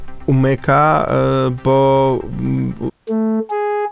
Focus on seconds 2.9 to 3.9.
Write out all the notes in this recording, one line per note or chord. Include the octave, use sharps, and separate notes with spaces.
A3
G#4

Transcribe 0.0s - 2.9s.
umyka, e, bo mm,